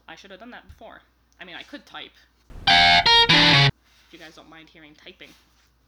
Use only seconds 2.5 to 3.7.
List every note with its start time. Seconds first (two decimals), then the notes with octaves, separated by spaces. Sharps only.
2.68 F5 G5
3.06 A#4
3.29 E3 D4
3.53 C#3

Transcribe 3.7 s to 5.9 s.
if you guys don't mind hearing typing.